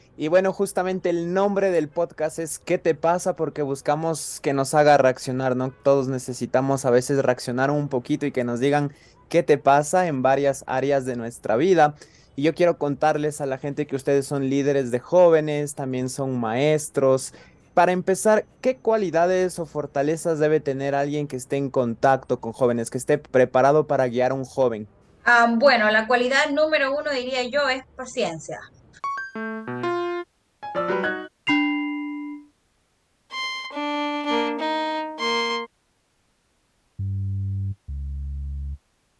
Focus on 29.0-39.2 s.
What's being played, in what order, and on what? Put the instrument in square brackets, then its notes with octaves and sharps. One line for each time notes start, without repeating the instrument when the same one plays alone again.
[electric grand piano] C#6
G6
A3
B2
F4
[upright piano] G#5
F3 D5 E6
F#3 G3 B4
D#4 F#4 F#6 G#6
[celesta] D4 B5 C7 F7
[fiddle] C6
D4
A#3 D4
D#4
A#3 C6
[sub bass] G2
C#2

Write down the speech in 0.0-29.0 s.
Y bueno, justamente el nombre del podcast es ¿Qué te pasa? Porque buscamos que nos haga reaccionar, ¿no? Todos necesitamos a veces reaccionar un poquito y que nos digan qué te pasa en varias áreas de nuestra vida. Y yo quiero contarles a la gente que ustedes son líderes de jóvenes, también son maestros, para empezar, ¿qué cualidades o fortalezas debe tener alguien que esté en contacto con jóvenes, que esté preparado para guiar a un joven? Ah, bueno, la cualidad número uno diría yo es paciencia.